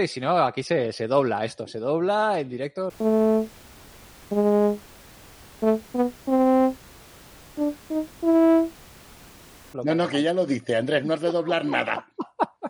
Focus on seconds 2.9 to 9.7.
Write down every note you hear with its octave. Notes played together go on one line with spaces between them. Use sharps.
A3
G#3
A3
B3
C4
D4
D#4
E4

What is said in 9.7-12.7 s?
lo No, no, que- que ya lo dice, Andrés, no has de doblar nada.